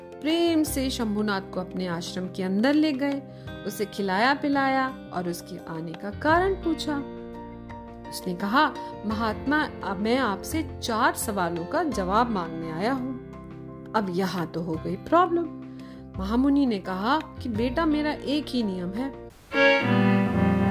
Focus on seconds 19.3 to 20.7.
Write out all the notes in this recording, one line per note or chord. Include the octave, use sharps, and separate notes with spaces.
C#4 A#4 C#5
A#2 G3 B3
F2 A#2 G3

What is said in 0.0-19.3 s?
प्रेम से शंभुनाथ को अपने आश्रम के अंदर ले गए, उसे खिलाया पिलाया और उसके आने का कारण पूछा। उसने कहा, महात्मा, अब मैं आपसे चार सवालों का जवाब मांगने आया हूँ। अब यहाँ तो हो गई प्रॉब्लम। महामुनि ने कहा कि बेटा, मेरा एक ही नियम है।